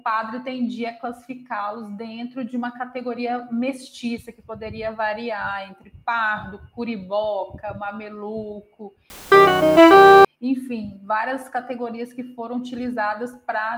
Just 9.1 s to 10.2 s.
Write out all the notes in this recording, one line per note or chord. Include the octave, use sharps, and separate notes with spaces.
F#2 D#3 G4
F#4
D#4
E4
F#2 D#3 G4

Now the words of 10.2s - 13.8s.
enfim, várias categorias que foram utilizadas para